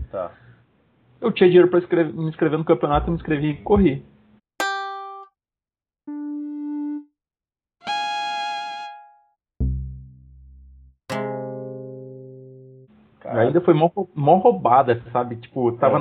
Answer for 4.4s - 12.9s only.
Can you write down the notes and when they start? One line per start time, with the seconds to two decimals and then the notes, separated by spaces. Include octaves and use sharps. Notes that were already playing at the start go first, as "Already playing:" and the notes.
4.60 G4
6.07 D4
7.83 F5 G#5
9.60 C2
11.09 C3 G#3